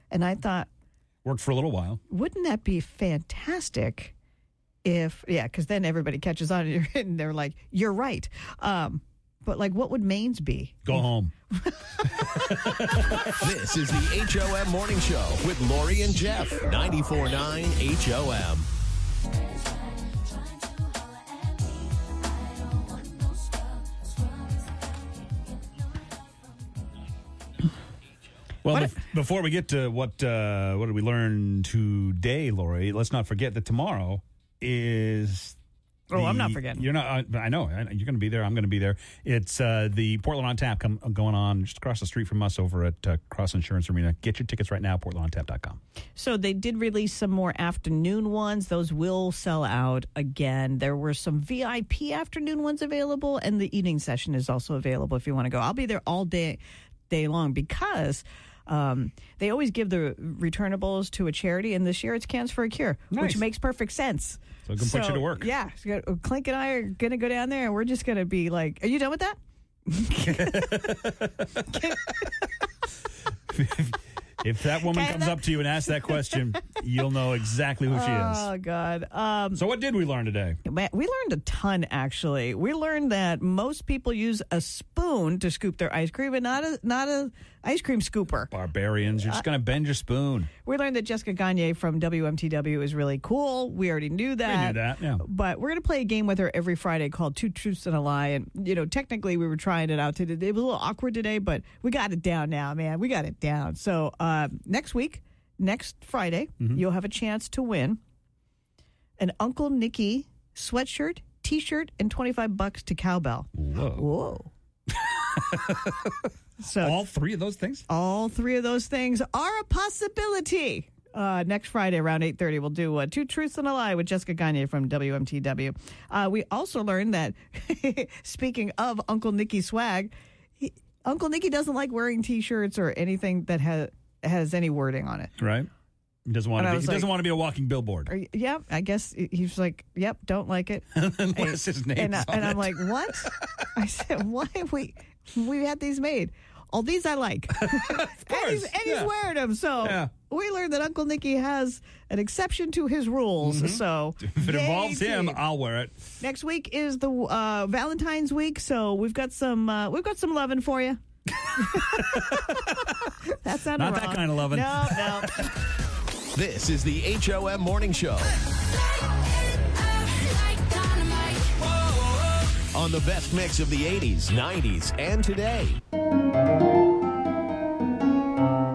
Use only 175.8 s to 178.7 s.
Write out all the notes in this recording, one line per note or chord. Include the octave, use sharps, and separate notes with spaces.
D#4
C#4
C3
D#3
F4
A5
C4
E4
D#4
B3
C#4
C3